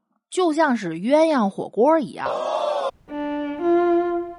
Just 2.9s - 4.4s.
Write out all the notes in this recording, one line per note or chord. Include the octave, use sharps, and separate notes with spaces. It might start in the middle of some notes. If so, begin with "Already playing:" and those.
D4
F4